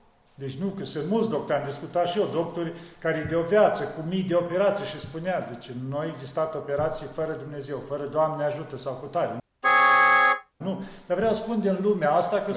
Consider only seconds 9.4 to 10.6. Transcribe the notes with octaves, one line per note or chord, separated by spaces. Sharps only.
C4 G#4 C#5 C#6